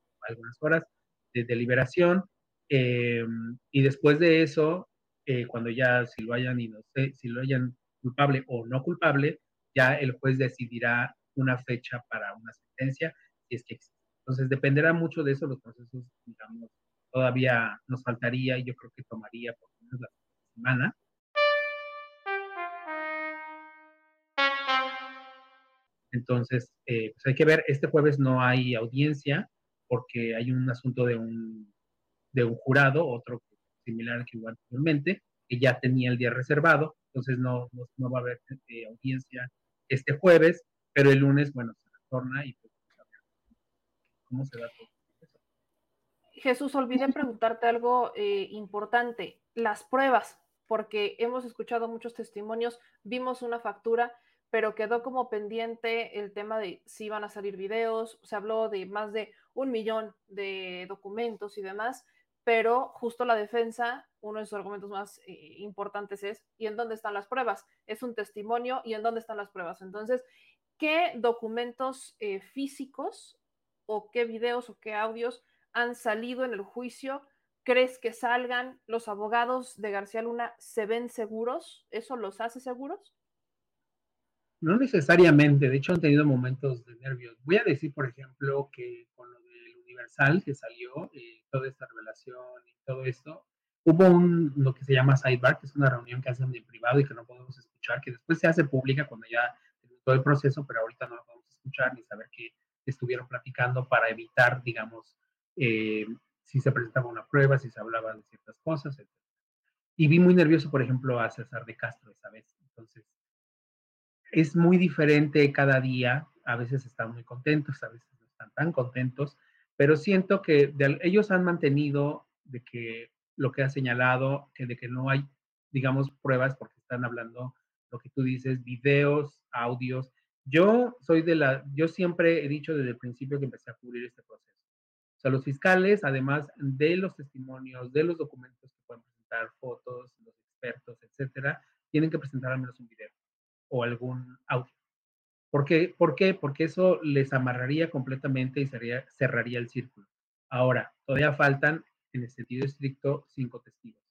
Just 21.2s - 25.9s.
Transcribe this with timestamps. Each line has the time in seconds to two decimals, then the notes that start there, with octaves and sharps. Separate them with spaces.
21.36 D5
22.26 G4
22.56 F4
22.87 D#4
24.38 C#4
24.68 C4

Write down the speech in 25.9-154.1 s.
Entonces, eh, pues hay que ver, este jueves no hay audiencia porque hay un asunto de un, de un jurado, otro similar que igual anteriormente, que ya tenía el día reservado, entonces no, no, va a haber eh, audiencia este jueves, pero el lunes, bueno, se retorna y pues, cómo se da todo. Jesús, olvidé preguntarte algo eh, importante, las pruebas, porque hemos escuchado muchos testimonios, vimos una factura, pero quedó como pendiente el tema de si iban a salir videos, se habló de más de un millón de documentos y demás, pero justo la defensa, uno de sus argumentos más eh, importantes es, ¿y en dónde están las pruebas? Es un testimonio, ¿y en dónde están las pruebas? Entonces, ¿qué documentos eh, físicos o qué videos o qué audios han salido en el juicio? ¿Crees que salgan? ¿Los abogados de García Luna se ven seguros? ¿Eso los hace seguros? No necesariamente, de hecho han tenido momentos de nervios. Voy a decir, por ejemplo, que con lo del Universal que salió, eh, toda esta revelación y todo esto, hubo un, lo que se llama sidebar, que es una reunión que hacen en privado y que no podemos escuchar, que después se hace pública cuando ya todo el proceso, pero ahorita no lo podemos escuchar ni saber qué estuvieron platicando para evitar, digamos, eh, si se presentaba una prueba, si se hablaba de ciertas cosas, etc. Y vi muy nervioso, por ejemplo, a César de Castro esa vez. Entonces, es muy diferente cada día. A veces están muy contentos, a veces no están tan contentos, pero siento que ellos han mantenido de que lo que ha señalado, que de que no hay, digamos, pruebas porque están hablando lo que tú dices, videos, audios. Yo soy de la, yo siempre he dicho desde el principio que empecé a cubrir este proceso o sea, los fiscales, además de los testimonios, de los documentos que pueden presentar, fotos, los expertos, etcétera, tienen que presentar al menos un video o algún audio. ¿Por qué? ¿Por qué? Porque eso les amarraría completamente y cerraría el círculo. Ahora, todavía faltan, en el sentido estricto, cinco testigos.